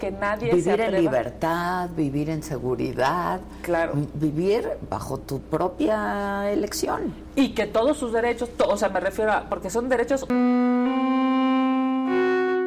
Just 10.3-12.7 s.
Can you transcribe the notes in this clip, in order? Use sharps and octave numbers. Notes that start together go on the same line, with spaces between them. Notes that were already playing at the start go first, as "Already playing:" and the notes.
Already playing: B3
C4
F#4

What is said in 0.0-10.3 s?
que nadie vivir se Vivir en libertad, vivir en seguridad, claro. vivir bajo tu propia elección. Y que todos sus derechos, o sea, me refiero a, porque son derechos